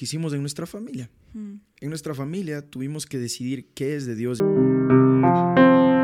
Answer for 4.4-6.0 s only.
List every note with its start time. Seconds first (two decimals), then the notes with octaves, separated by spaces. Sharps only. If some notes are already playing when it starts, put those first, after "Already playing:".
Already playing: D#3 G3
4.56 C3
4.90 C3
5.23 F3
5.57 C4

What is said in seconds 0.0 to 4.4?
hicimos en nuestra familia. Mm. En nuestra familia tuvimos que decidir qué es de Dios